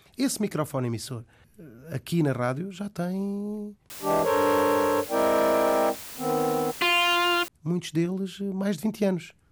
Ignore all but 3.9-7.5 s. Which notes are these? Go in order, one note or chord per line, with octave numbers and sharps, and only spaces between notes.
E3 G#3 D4 G4
G2 A4 A#4 C5 C#5
G#3 C4 E4 A#4 D5 G5
D#3 B3 C4
F4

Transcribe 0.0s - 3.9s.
Esse microfone emissor aqui na rádio já tem